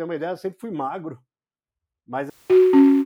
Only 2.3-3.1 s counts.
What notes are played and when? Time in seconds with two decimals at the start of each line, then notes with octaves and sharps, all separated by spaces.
2.50 F#4
2.73 C#4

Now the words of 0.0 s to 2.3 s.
uma ideia, eu sempre fui magro, mas